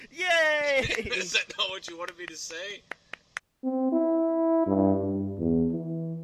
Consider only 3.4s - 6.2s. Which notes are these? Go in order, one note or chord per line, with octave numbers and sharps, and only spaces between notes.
C4
E4
G2
G2
E2
E3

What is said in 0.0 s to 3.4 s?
Yay! Is that not what you wanted me to say?